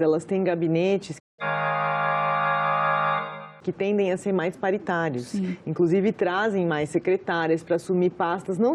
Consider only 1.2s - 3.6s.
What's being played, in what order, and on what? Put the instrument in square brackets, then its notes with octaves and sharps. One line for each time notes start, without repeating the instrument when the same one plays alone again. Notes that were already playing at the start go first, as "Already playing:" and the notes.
[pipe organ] D#3 G#3 C#5 F5 D6 D#6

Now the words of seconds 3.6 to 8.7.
que tendem a ser mais paritários. Sim. Inclusive trazem mais secretárias para assumir pastas, não